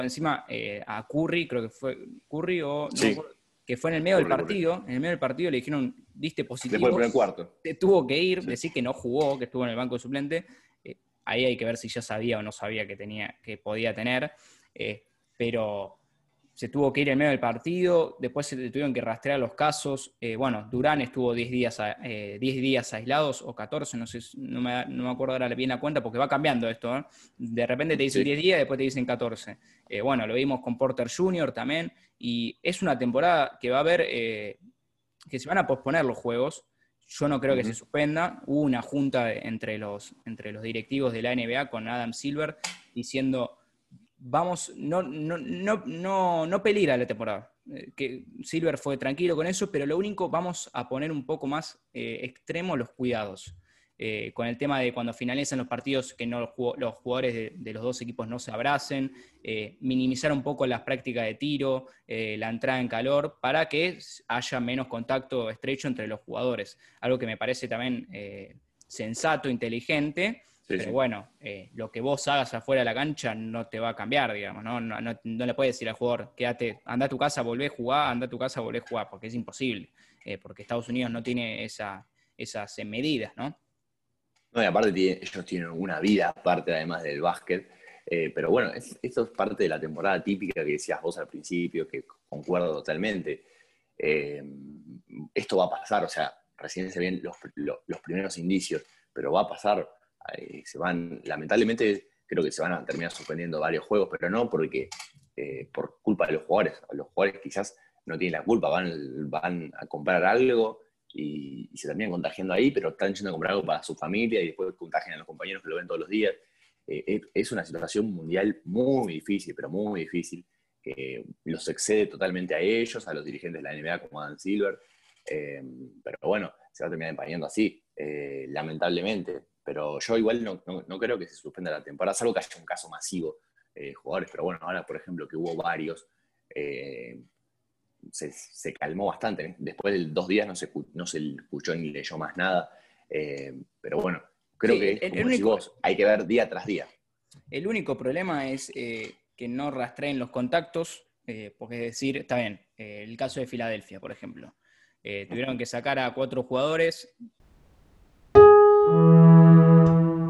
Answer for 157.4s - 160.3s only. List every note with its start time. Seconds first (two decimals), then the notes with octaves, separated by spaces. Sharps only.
158.35 G#4
158.85 E3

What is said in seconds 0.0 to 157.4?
encima eh, a Curry, creo que fue Curry o... que fue en el medio del partido, en el medio del partido le dijeron, diste positivo. Después el cuarto. Se tuvo que ir, decir que no jugó, que estuvo en el banco de suplente. ahí hay que ver si ya sabía o no sabía que tenía, que podía tener. pero se tuvo que ir en medio del partido, después se tuvieron que rastrear los casos. Eh, bueno, Durán estuvo 10 días, eh, días aislados o 14, no sé, no me, no me acuerdo ahora bien la cuenta porque va cambiando esto. De repente te dicen 10 días, después te dicen 14. Eh, bueno, lo vimos con Porter Jr. también, y es una temporada que va a haber, que se van a posponer los juegos. Yo no creo que se suspenda. Hubo una junta entre los, entre los directivos de la NBA con Adam Silver diciendo vamos, no, no, no, no, peligrar la temporada. Eh, que Silver fue tranquilo con eso, pero lo único, vamos a poner un poco más eh, extremo los cuidados. Eh, con el tema de cuando finalicen los partidos, que no los, jugadores de, los dos equipos no se abracen, minimizar un poco las prácticas de tiro, la entrada en calor, para que haya menos contacto estrecho entre los jugadores. Algo que me parece también sensato, inteligente, pero bueno, eh, lo que vos hagas afuera de la cancha no te va a cambiar, digamos, ¿no? No, le puedes decir al jugador, quédate, anda a tu casa, volvé a jugar, anda a tu casa, volvé a jugar, porque es imposible, eh, porque Estados Unidos no tiene esa, esas medidas, ¿no? No, y aparte ellos tienen una vida aparte además del básquet, eh, pero bueno, esto es parte de la temporada típica que decías vos al principio, que concuerdo totalmente. esto va a pasar, o sea, recién se ven los, los primeros indicios, pero va a pasar se van, lamentablemente creo que se van a terminar suspendiendo varios juegos, pero no porque eh, por culpa de los jugadores. Los jugadores quizás no tienen la culpa, van, van a comprar algo y, se terminan contagiando ahí, pero están yendo a comprar algo para su familia y después contagian a los compañeros que lo ven todos los días. Eh, es una situación mundial muy difícil, pero muy difícil, que los excede totalmente a ellos, a los dirigentes de la NBA como Adam Silver. Eh, pero bueno, se va a terminar empañando así, eh, lamentablemente. Pero yo igual no, creo que se suspenda la temporada, salvo que haya un caso masivo de jugadores. Pero bueno, ahora, por ejemplo, que hubo varios, eh, se, calmó bastante. Después de dos días no se, no se escuchó ni leyó más nada. pero bueno, creo que hay que ver día tras día. El único problema es que no rastreen los contactos, porque es decir, está bien, el caso de Filadelfia, por ejemplo. Eh, tuvieron que sacar a cuatro jugadores.